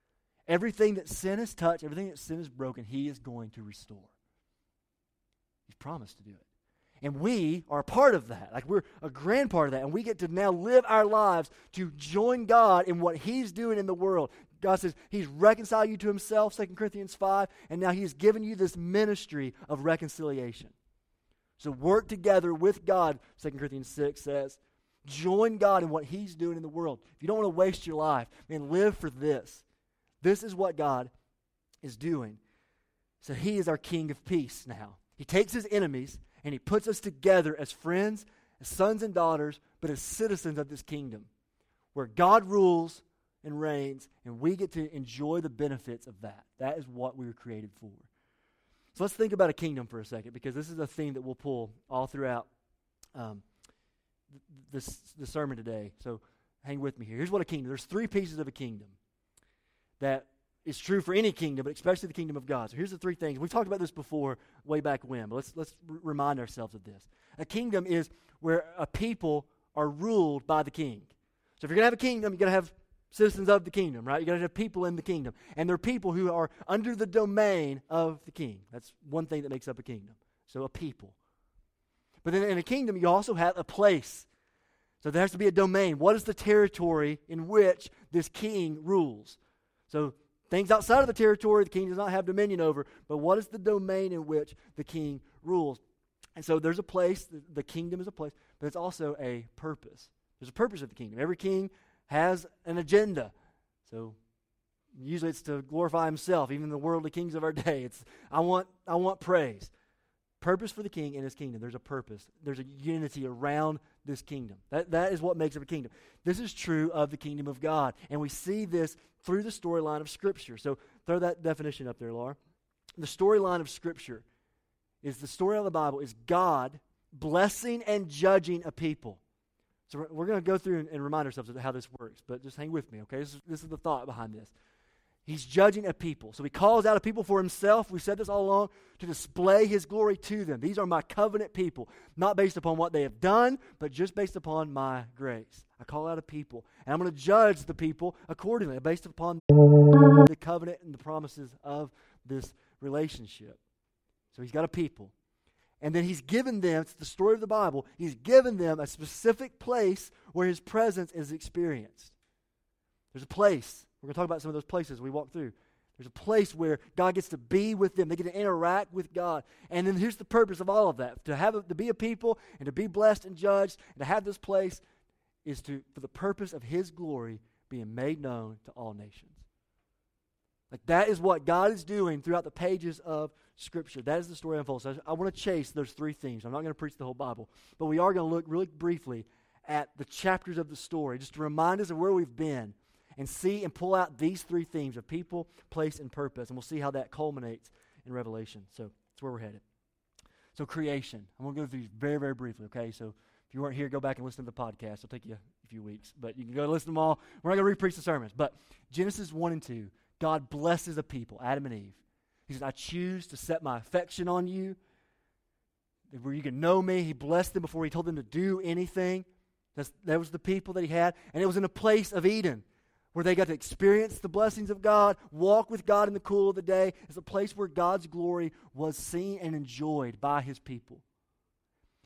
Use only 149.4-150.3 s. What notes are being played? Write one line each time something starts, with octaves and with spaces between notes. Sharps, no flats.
D3
C#4